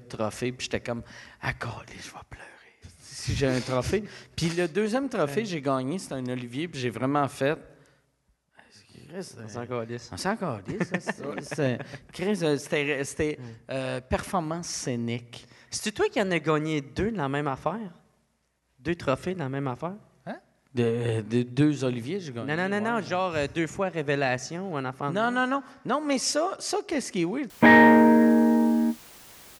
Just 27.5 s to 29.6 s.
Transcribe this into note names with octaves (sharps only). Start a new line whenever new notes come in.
A#3 D#4 G#4 A#4 F#5 A#5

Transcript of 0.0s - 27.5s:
trophée, puis j'étais comme, ah, golly, je vais pleurer si j'ai un trophée. puis le deuxième trophée que j'ai gagné, c'était un Olivier, puis j'ai vraiment fait. Chris, euh, C'est encore lisse. on s'en calisse, Chris, euh, C'était c'était, euh, performance scénique. C'est toi qui en as gagné deux de la même affaire? Deux trophées de la même affaire? De, de deux Oliviers, j'ai gagné. Non, non, non, non, genre euh, deux fois révélation ou un enfant de Non, non, non. Non, mais ça, ça qu'est-ce qui est weird?